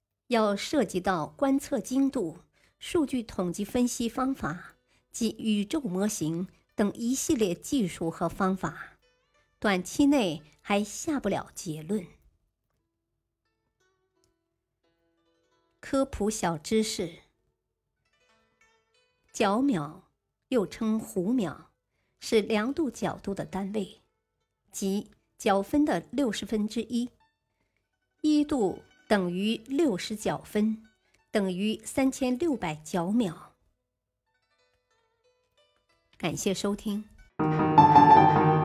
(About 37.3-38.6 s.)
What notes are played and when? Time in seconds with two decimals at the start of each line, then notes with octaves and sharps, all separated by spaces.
37.39 D#3
37.59 D#3
37.77 D3 A5
37.95 D3 A5
38.10 A5
38.17 D#3 G5
38.36 D#3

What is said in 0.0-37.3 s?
要涉及到观测精度、数据统计分析方法及宇宙模型等一系列技术和方法，短期内还下不了结论。科普小知识：角秒又称弧秒。是量度角度的单位，即角分的六十分之一。一度等于六十角分，等于三千六百角秒。感谢收听，